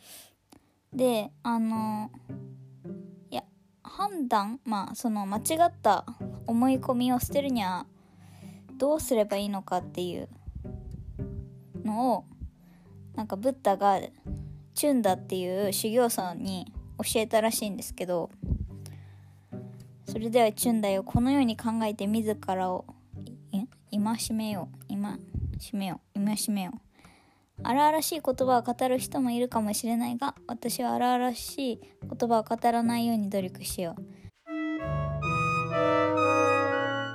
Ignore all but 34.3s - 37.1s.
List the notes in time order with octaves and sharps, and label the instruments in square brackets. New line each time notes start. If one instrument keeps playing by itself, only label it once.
[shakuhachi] D#4 [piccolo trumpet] E5
[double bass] G1 D2 [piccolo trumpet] C#5 [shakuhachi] E5
[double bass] B2 E3 [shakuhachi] F4 [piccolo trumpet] D#6
[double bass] G#2 D#4 [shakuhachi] B4 [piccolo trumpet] D5 [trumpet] E5
[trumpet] C#4 [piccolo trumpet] D#6
[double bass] A#2 [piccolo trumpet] F#6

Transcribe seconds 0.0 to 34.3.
であのいや判断まあその間違った思い込みを捨てるにはどうすればいいのかっていうのをなんかブッダがチュンダっていう修行僧に教えたらしいんですけどそれではチュンダよこのように考えて自らを戒めよう今しめよう戒めよう。荒々しい言葉を語る人もいるかもしれないが私は荒々しい言葉を語らないように努力しよう。